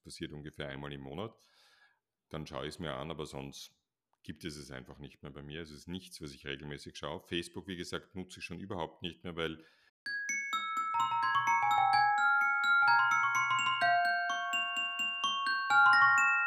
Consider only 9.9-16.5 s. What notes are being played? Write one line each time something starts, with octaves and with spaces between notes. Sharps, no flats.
G#6
C#7
E6
E6
A#5
C6 E6
A#5
C6 G#6
C#6
A#5 C#7
G#5
E6
G5
G#5 G#6
F6
C#7
F6
G#5
A#5 G#6
C6
E6 C#7
C#6
C6 C#7
C6
F7
C6
F5 G6
G6
C#6
F7
F7
F7
C#6
G6
G#5 F6
C6
A#6
C#6
E7